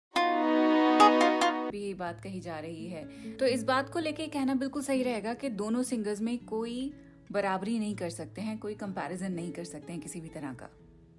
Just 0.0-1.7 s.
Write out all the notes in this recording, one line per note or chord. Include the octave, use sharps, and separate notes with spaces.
B3 D#4 F4 F#4
G#4
F4
F4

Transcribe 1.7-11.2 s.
भी ये बात कही जा रही है। तो इस बात को लेके कहना बिल्कुल सही रहेगा कि दोनों सिंगर्स में कोई बराबरी नहीं कर सकते हैं, कोई कंपैरिजन नहीं कर सकते हैं किसी भी तरह का।